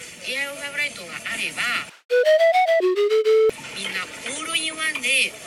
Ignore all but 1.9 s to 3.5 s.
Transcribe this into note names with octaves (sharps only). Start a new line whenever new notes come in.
B4
D#5
E5
F#5
E5
F#4
G#4
A4
A4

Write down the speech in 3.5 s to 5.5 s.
みんなオールインワンで